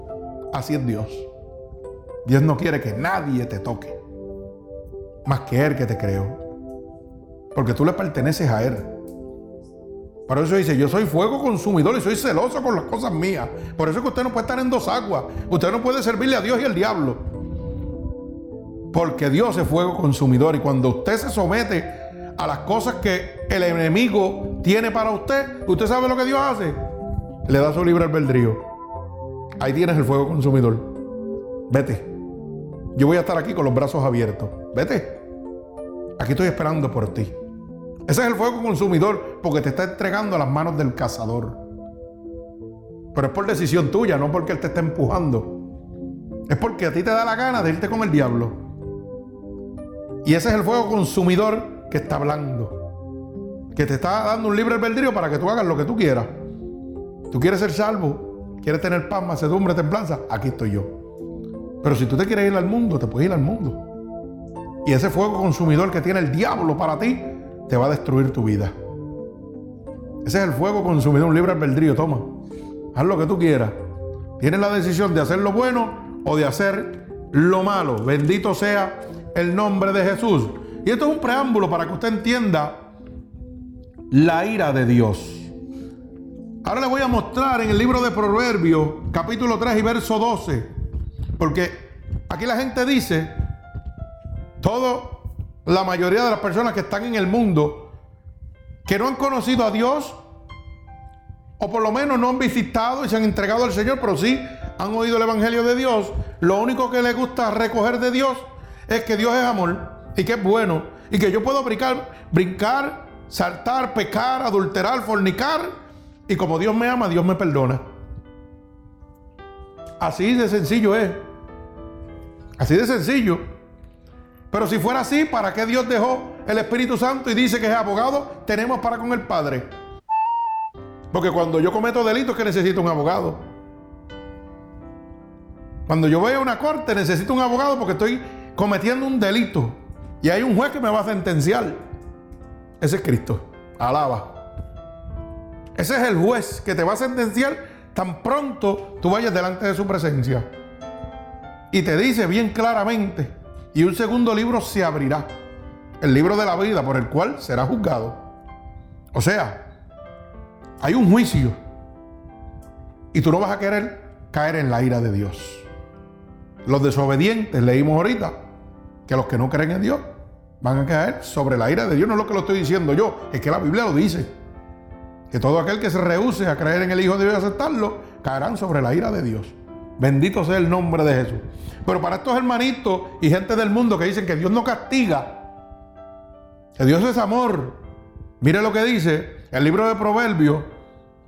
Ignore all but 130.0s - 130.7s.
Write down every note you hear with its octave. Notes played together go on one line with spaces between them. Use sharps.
A5
A#5
A5